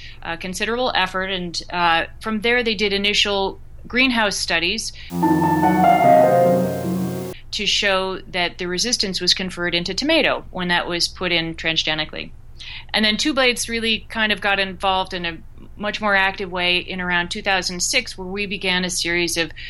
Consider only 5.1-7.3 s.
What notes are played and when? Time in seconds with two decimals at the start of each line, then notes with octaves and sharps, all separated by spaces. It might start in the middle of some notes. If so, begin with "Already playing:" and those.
Already playing: F2
5.23 D#3 A5
5.44 A5
5.63 F#3 F#5
5.84 F5
6.03 C3 D#5
6.24 C5
6.45 F#2
6.84 F#3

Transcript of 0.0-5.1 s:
uh, considerable effort. And uh, from there, they did initial greenhouse studies